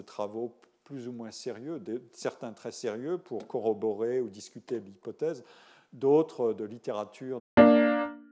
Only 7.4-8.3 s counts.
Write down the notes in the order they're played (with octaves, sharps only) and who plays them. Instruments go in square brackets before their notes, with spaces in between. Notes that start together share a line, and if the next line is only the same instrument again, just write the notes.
[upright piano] A#3 D4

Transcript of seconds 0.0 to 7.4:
travaux plus ou moins sérieux, certains très sérieux pour corroborer ou discuter l'hypothèse, d'autres de littérature